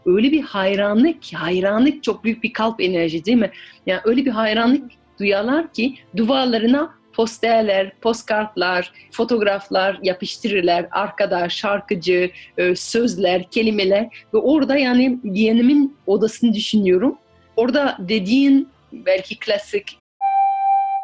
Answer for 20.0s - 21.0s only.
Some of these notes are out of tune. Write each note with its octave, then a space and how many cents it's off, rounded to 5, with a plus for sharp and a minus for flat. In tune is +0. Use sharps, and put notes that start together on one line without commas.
G5 +5